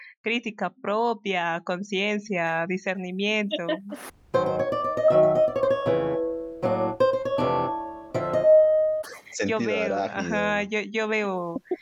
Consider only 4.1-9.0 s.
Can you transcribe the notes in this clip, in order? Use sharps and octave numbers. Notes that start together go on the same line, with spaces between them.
G#2 D#3 F#3 C5
C5
C#5
D5
D5
D#5
F#2 D#3 F#3 E5
E5
D#5
D5
C#5
C5
C#5
F2 C#3 E3 A3
A2 F#3 A#3 D4
C5
C5
C#5
F2 C3 E3 A3 D4
F2 D3 F3 E5
D#5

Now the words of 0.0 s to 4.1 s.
crítica propia, conciencia, discernimiento.